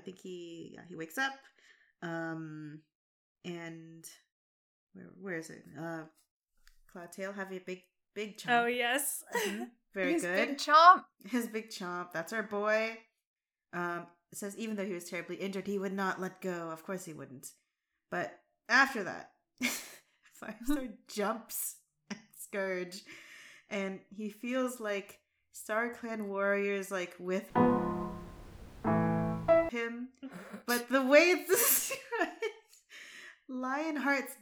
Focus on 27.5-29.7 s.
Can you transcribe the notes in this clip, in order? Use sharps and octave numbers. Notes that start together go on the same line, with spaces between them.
G#2 F3 B3 B4
A2 E3
E4 E5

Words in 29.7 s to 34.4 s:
him. But the way it's Lionheart's